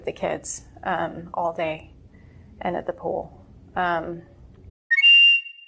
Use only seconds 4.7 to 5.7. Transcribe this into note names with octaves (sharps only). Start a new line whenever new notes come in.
A#6
C#7
F7